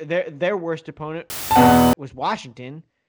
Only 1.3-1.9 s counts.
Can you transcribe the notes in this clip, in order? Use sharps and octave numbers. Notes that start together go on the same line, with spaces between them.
A5
E2 B2 B3 F#5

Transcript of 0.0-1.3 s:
their their worst opponent